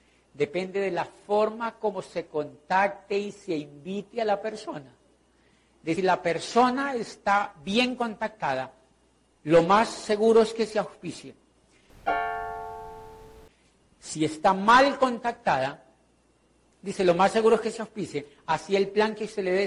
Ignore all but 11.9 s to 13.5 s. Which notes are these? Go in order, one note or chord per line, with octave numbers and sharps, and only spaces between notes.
A4 C#5 F5 G5